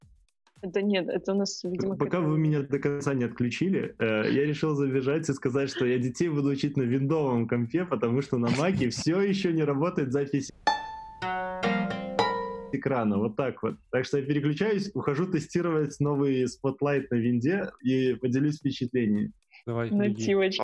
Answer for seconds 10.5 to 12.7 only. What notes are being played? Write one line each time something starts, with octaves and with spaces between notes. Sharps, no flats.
A5
F#3
F3 G3 A#3
C4
A#4 B5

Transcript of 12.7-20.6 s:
экрана. Вот так вот. Так что я переключаюсь, ухожу тестировать новый Spotlight на винде и поделюсь впечатлениями. Давай, Нативочка.